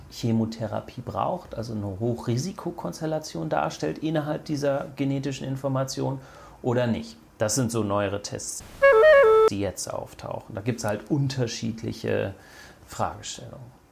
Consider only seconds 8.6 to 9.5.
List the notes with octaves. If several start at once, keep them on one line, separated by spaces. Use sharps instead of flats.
C#5
A4
D#5
C#5
A4